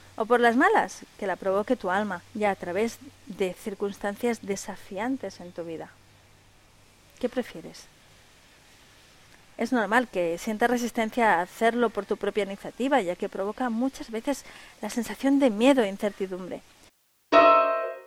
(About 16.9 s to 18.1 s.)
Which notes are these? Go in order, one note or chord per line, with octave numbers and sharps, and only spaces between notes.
F#4 A#4 C5 D#5 E5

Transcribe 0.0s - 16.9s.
o por las malas, que la provoque tu alma, ya a través de circunstancias desafiantes en tu vida. ¿Qué prefieres? Es normal que sientas resistencia a hacerlo por tu propia iniciativa, ya que provoca muchas veces la sensación de miedo e incertidumbre,